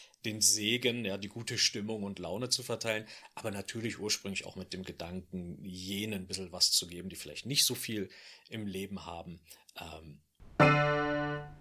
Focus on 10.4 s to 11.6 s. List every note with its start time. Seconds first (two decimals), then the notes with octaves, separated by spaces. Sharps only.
10.60 D3 D5 E6 C7 D#7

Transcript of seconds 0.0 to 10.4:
den Segen, ja, die gute Stimmung und Laune zu verteilen, aber natürlich ursprünglich auch mit dem Gedanken, jenen ein bisschen was zu geben, die vielleicht nicht so viel im Leben haben. Ähm,